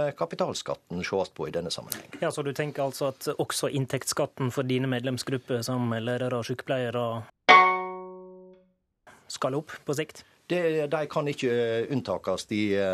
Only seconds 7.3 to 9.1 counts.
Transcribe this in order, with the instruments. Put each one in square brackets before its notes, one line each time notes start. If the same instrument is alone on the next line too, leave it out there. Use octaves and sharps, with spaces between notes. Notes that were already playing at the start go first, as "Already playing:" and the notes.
[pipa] F#3 C#6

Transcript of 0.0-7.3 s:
kapitalskatten ses på i denne sammenheng. Ja, Så du tenker altså at også inntektsskatten for dine medlemsgrupper som lærere og sykepleiere